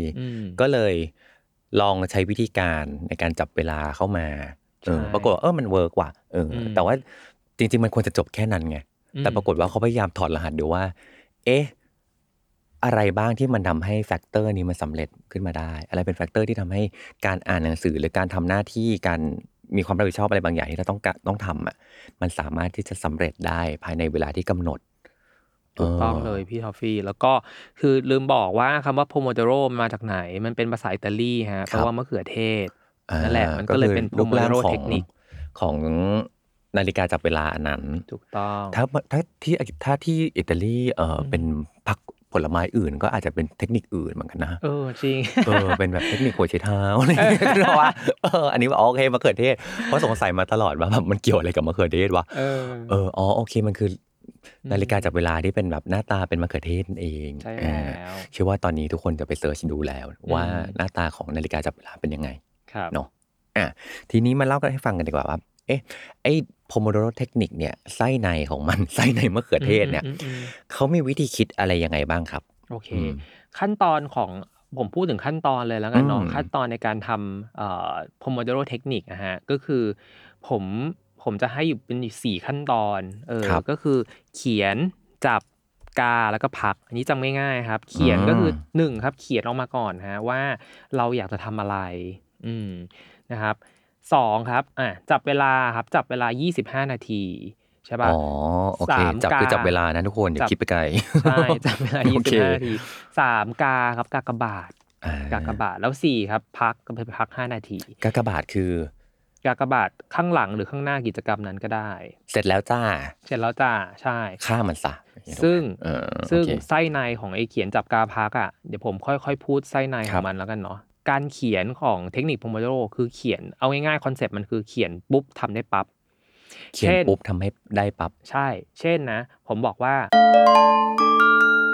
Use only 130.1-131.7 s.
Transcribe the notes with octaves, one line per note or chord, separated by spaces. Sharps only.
A3 D4 A4 F5
D5
C6
A5
A3 D4 A4 D6
F6
F6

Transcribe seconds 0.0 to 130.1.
อืม ก็เลยลองใช้วิธีการในการจับเวลาเข้ามา เออใช่ปรากฏว่าเออมัน work ว่ะเอออม แต่ว่า จริง ๆ มันควรจะจบแค่นั้นไงอืมแต่ปรากฏว่าเขาพยายามถอดรหัสดูว่าเอ๊ะ อะไรบ้างที่มันทำให้ factor นี้มันสำเร็จขึ้นมาได้ อะไรเป็น factor ที่ทำให้ การอ่านหนังสือหรือการทำหน้าที่การมีความรับผิดชอบอะไรบางอย่างที่เราต้องกะต้องทำอะมันสามารถที่จะสำเร็จได้ภายในเวลาที่กำหนดถูกต้องเลยพี่ทอฟฟี่ แล้วก็ คือลืมบอกว่าคำว่า Pomodoro มาจากไหน มันเป็นภาษาอิตาลีฮะแปลว่ามะเขือเทศ อ่านั่นแหละมันก็เลยเป็นคือรูปร่าง Pomodoro ของเทคนิค ของนาฬิกาจับเวลาอันนั้นถูกต้อง ถ้าถ้าที่ถ้าที่อิตาลีเออเป็นผักผลไม้อื่นก็อาจจะเป็นเทคนิคอื่นเหมือนกันนะ เออจริง เออเป็นแบบเทคนิคหัวใช้เท้าอะไรอย่างเงี้ยก็ว่าเอออันนี้ว่าอ๋อโอเคมะเขือเทศเพราะสงสัยมาตลอดว่าแบบมันเกี่ยวอะไรกับมะเขือเทศวะเออเอออ๋อโอเคมันคือนาฬิกาจับเวลาที่เป็นแบบหน้าตาเป็นมะเขือเทศนั่นเองใช่อ่าแล้วเชื่อว่าตอนนี้ทุกคนจะไปเสิร์ชดูแล้ว ว่าอืมหน้าตาของนาฬิกาจับเวลาเป็นยังไงครับเนาะอะทีนี้มาเล่ากันให้ฟังกันดีกว่าว่าเอ๊ะไอ้โพโมโดโรเทคนิคเนี่ยไส้ในของมันไส้ในมะเขือเทศเนี่ยอืมอืมอืมเขามีวิธีคิดอะไรยังไงบ้างครับ โอเคอืมขั้นตอนของ ผมพูดถึงขั้นตอนเลยแล้วกันเนาะอืมขั้นตอนในการทำเอ่อ Pomodoro เทคนิคนะฮะก็คือ ผมผมจะให้อยู่เป็นอยู่สี่ขั้นตอนเออครับก็คือเขียนจับกาแล้วก็พัก อันนี้จำง่ายๆครับ เขียนก็คือหนึ่งครับ เขียนออกมาก่อนฮะว่าเราอยากจะทำอะไรอืมนะครับสองครับอะจับเวลาครับจับเวลา 25 นาที ใช่ป่ะอ๋อโอเคสามจับคือกาจับเวลานะทุกคนอย่าจับคิดไปไกล ใช่จับเวลาโอเค25 นาที สามกาครับกากบาทอ่กากบาทแล้วสี่ครับพักก็ไปพักห้านาทีกากบาทคือกากบาทข้างหลังหรือข้างหน้ากิจกรรมนั้นก็ได้เสร็จแล้วจ้าเสร็จแล้วจ้าใช่ฆ่ามันซะซึ่งเออซึ่งโอเคไส้ในของไอ้เขียนจับกาพักอะเดี๋ยวผมค่อยๆ พูดไส้ในขครัองบมันแล้วกันเนาะ การเขียนของเทคนิค Pomodoro คือเขียนเอาง่ายๆ concept มันคือเขียนปุ๊บทำได้ปั๊บ เขียนเช่นปุ๊บทำให้ได้ปั๊บใช่เช่นนะ ผมบอกว่า